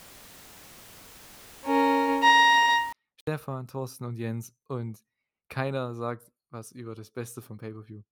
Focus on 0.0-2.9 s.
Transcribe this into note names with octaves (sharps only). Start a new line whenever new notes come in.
C#4 A#4
A#5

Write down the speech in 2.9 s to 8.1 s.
Stefan, Thorsten und Jens und keiner sagt was über das Beste vom Pay-per-View.